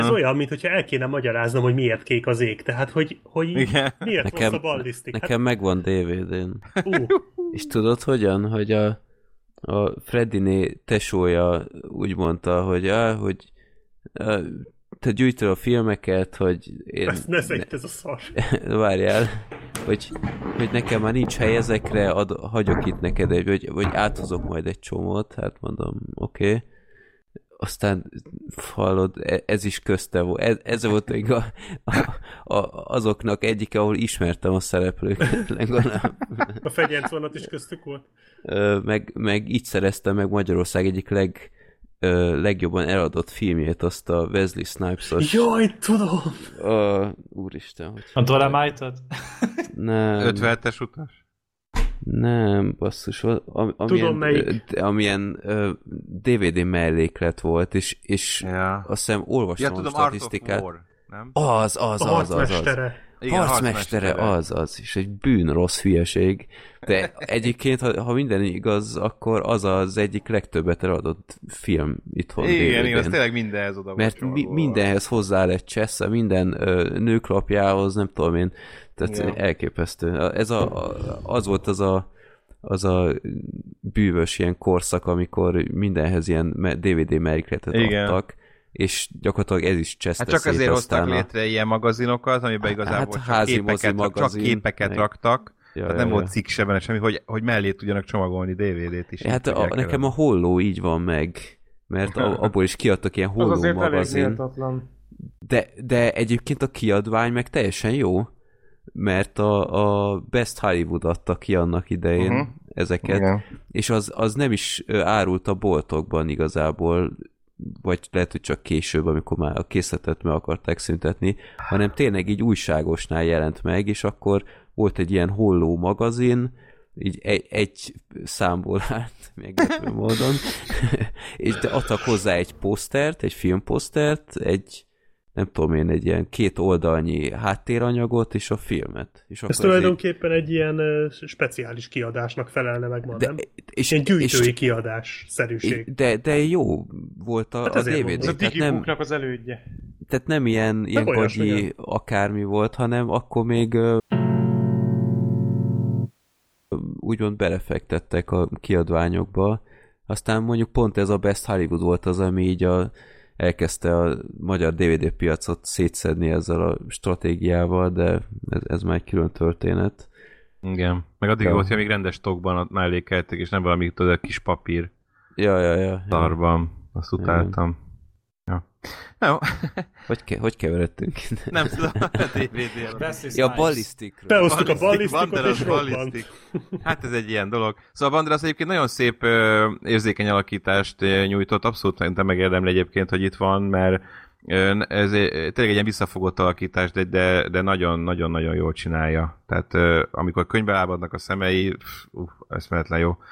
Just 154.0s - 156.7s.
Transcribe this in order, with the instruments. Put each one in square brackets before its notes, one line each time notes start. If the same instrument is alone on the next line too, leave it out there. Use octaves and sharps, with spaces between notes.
[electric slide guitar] A2 C3 F3 F#3 A3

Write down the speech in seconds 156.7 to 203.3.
úgymond belefektettek a kiadványokba. Aztán mondjuk pont ez a Best Hollywood volt az, ami így a, elkezdte a magyar DVD piacot szétszedni ezzel a stratégiával, de ez, ez már egy külön történet. Igen. Meg addig Ja. volt, hogy még rendes tokban ott mellékeltek, és nem valami tudod, kis papír Ja, ja, ja. ja. szarban. Azt utáltam. Ja. Jó, Hogy, ke, hogy keveredtünk? nem tudom, a. Wesley ja, Snipes. ballisztikről. Behoztuk a ballisztikot, és ballisztik. Hát ez egy ilyen dolog. Szóval Banderas egyébként nagyon szép ö, érzékeny alakítást nyújtott, abszolút szerintem megérdemli egyébként, hogy itt van, mert ez tényleg egy ilyen visszafogott alakítás, de, de, de nagyon-nagyon-nagyon jól csinálja. Tehát amikor könyvbe lábadnak a szemei, pff, uh, eszméletlen jó,